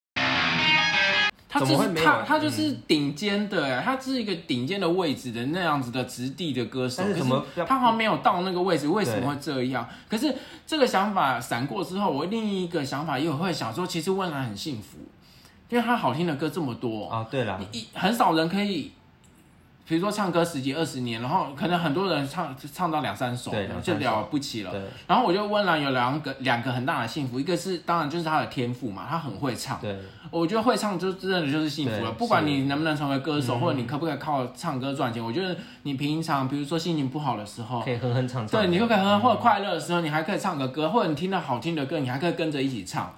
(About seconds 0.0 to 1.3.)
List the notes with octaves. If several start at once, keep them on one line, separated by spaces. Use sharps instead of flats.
C2
E2
D#4
G#5
G3
G#4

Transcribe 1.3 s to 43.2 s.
他就是他他就是顶尖的，他是一个顶尖的位置的那样子的质地的歌手。可是他好像没有到那个位置，为什么会这样？可是这个想法闪过之后，我另一个想法又会想说，其实温岚很幸福，因为他好听的歌这么多啊。对了，一很少人可以。比如说唱歌十几二十年，然后可能很多人唱唱到两三首，对就了不起了。然后我觉得温岚有两个两个很大的幸福，一个是当然就是他的天赋嘛，他很会唱。对，我觉得会唱就真的就是幸福了。不管你能不能成为歌手，或者你可不可以靠唱歌赚钱，我觉得你平常比如说心情不好的时候，可以哼哼唱唱。对，你就可以哼哼，或者快乐的时候，你还可以唱个歌，或者你听到好听的歌，你还可以跟着一起唱。